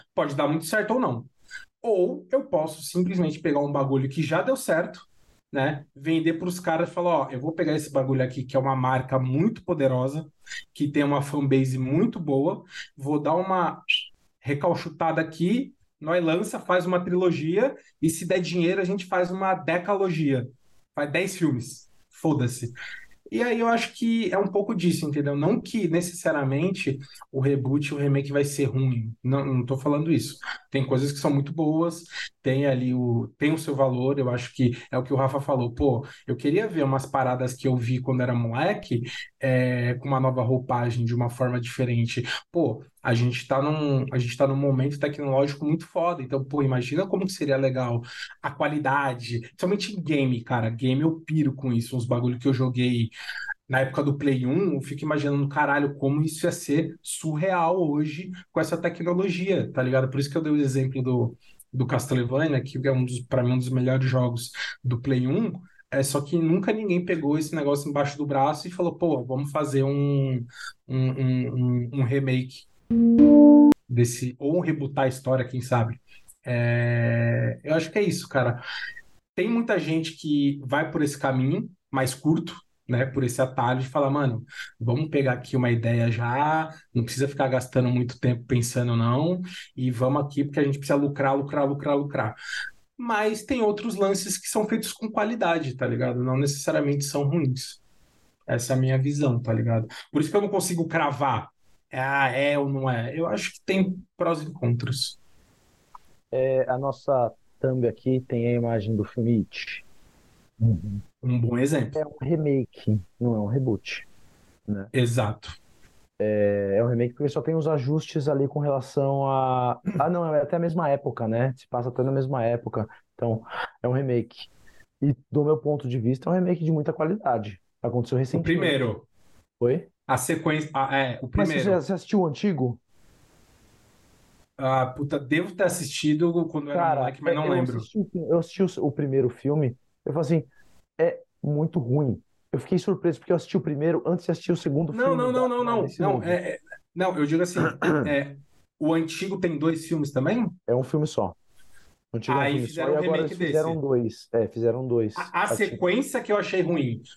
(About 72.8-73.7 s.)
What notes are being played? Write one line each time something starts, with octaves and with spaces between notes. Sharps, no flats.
A#3
D4